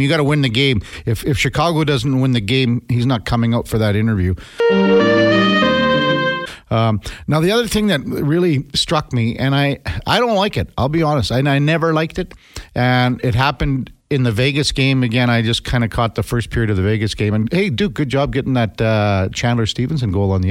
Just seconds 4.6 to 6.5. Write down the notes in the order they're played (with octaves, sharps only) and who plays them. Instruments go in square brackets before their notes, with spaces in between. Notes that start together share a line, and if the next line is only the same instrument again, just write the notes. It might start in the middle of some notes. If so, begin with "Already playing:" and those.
Already playing: [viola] A#4
[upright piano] G3
D4
[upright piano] A2 [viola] D5
[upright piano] A2
[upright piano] G3 [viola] D#5
[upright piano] D4
[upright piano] D#2 [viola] C5
[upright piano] D#2
D3
F3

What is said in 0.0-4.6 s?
You got to win the game. If if Chicago doesn't win the game, he's not coming out for that interview.